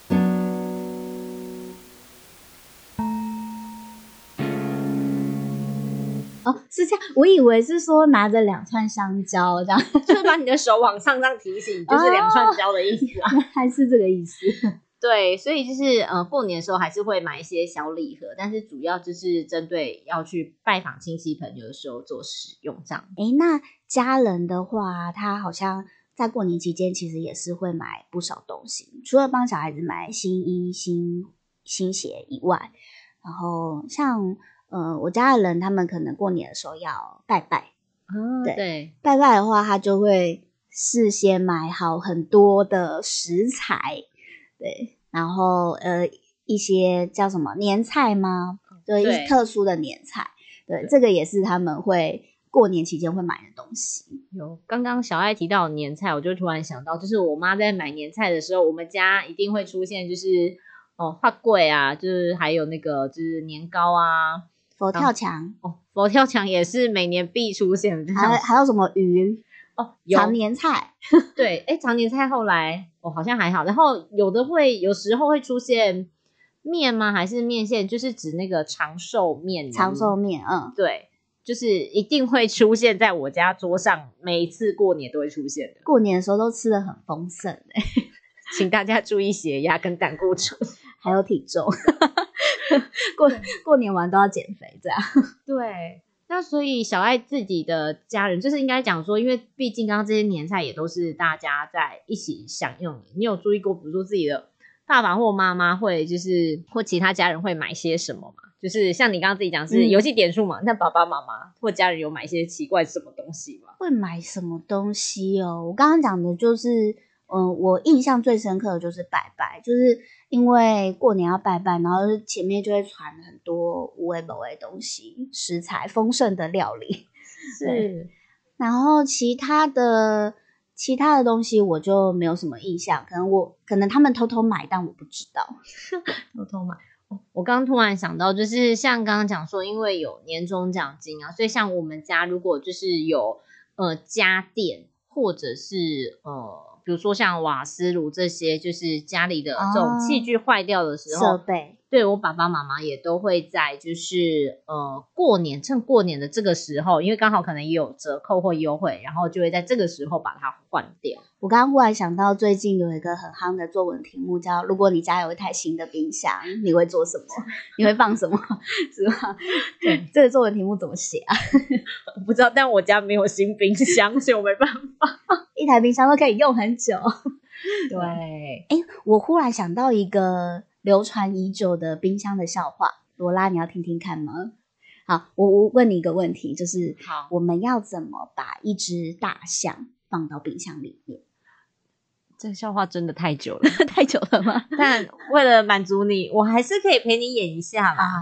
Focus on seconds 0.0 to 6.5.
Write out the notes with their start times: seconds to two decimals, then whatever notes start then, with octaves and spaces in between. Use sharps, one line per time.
0.10 F#3 B3 D4
2.99 A3 A#5
4.39 C#3 G#3 A3 C#4 F4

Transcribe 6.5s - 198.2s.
哦，是这样，我以为是说拿着两串香蕉，这样就是把你的手往上这样提醒，就是两串胶的意思啊， 还是这个意思。对，所以就是呃，过年的时候还是会买一些小礼盒，但是主要就是针对要去拜访亲戚朋友的时候做使用这样。哎，那家人的话，他好像在过年期间其实也是会买不少东西，除了帮小孩子买新衣、新新鞋以外，然后像呃我家的人，他们可能过年的时候要拜拜，哦，对，拜拜的话，他就会事先买好很多的食材。对，然后呃，一些叫什么年菜吗？对，特殊的年菜，对，这个也是他们会过年期间会买的东西。有，刚刚小爱提到年菜，我就突然想到，就是我妈在买年菜的时候，我们家一定会出现，就是哦，花柜啊，就是还有那个就是年糕啊，佛跳墙哦，佛跳墙也是每年必出现的，还还有什么鱼？哦，常年菜，对，哎，常年菜后来哦，好像还好，然后有的会有时候会出现面吗？还是面线？就是指那个长寿面，长寿面，嗯，对，就是一定会出现在我家桌上，每一次过年都会出现的。过年的时候都吃的很丰盛哎、请大家注意血压跟胆固醇。还有体重。过过年完都要减肥，这样。对，那所以小爱自己的家人，就是应该讲说，因为毕竟刚刚这些年菜也都是大家在一起享用的。你有注意过，比如说自己的爸爸或妈妈会，就是或其他家人会买些什么吗？就是像你刚刚自己讲是嗯游戏点数嘛，那爸爸妈妈或家人有买一些奇怪什么东西吗？会买什么东西哦？我刚刚讲的就是，嗯、我印象最深刻的就是拜拜，就是因为过年要拜拜，然后前面就会传很多无为某为的东西，食材丰盛的料理，是然后其他的其他的东西我就没有什么印象，可能我可能他们偷偷买，但我不知道。偷偷买。哦我刚刚突然想到，就是像刚刚讲说，因为有年终奖金啊，所以像我们家如果就是有呃家电或者是呃，比如说像瓦斯炉这些，就是家里的这种哦。器具坏掉的时设候，备对我爸爸妈妈也都会在就是呃过年趁过年的这个时候，因为刚好可能也有折扣或优惠，然后就会在这个时候把它换掉。我刚刚忽然想到，最近有一个很夯的作文题目叫“如果你家有一台新的冰箱，你会做什么？你会放什么？”是吧？对，这个作文题目怎么写啊？我不知道，但我家没有新冰箱，所以我没办法。一台冰箱都可以用很久。对。哎，我忽然想到一个流传已久的冰箱的笑话，罗拉，你要听听看吗？好，我我问你一个问题，就是好我们要怎么把一只大象放到冰箱里面？这个笑话真的太久了， 太久了吗？但为了满足你，我还是可以陪你演一下嘛。